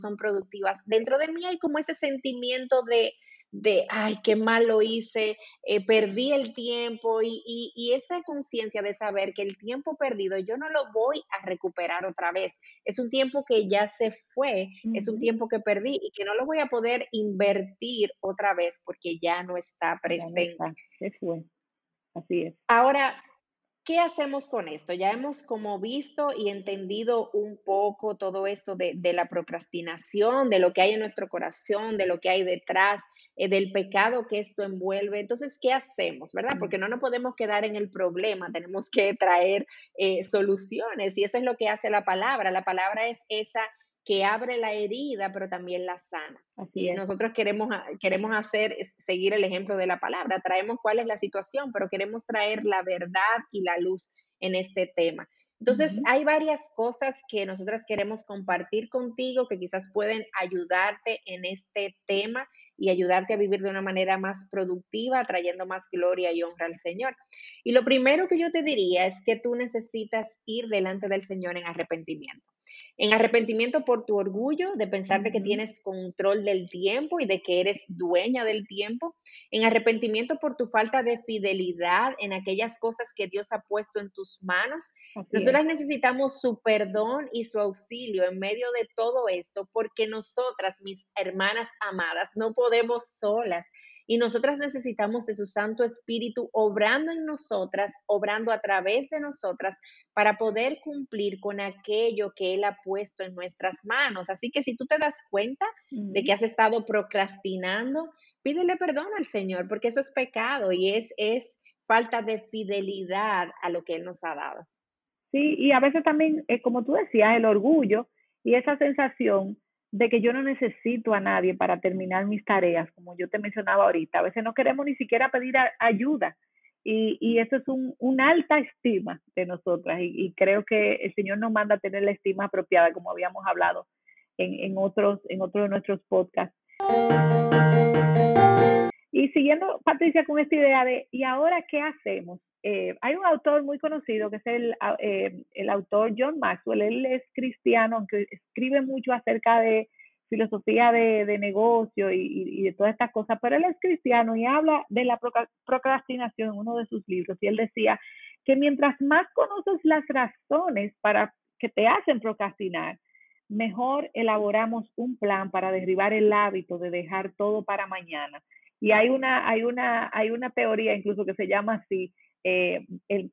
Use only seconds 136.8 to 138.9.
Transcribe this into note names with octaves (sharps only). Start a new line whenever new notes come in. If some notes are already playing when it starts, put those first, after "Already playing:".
Already playing: G4
A#3
D#3
A#3
D#3
A#3
D#3
A#3
A#2 G4
F3 A#3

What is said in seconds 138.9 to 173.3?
Y siguiendo, Patricia, con esta idea de, ¿y ahora qué hacemos? Eh, hay un autor muy conocido que es el, eh, el autor John Maxwell, él es cristiano, aunque escribe mucho acerca de filosofía de, negocio y, de todas estas cosas, pero él es cristiano y habla de la procrastinación en uno de sus libros y él decía que mientras más conoces las razones para que te hacen procrastinar, mejor elaboramos un plan para derribar el hábito de dejar todo para mañana. Y hay una, hay una, hay una teoría incluso que se llama así, eh, el,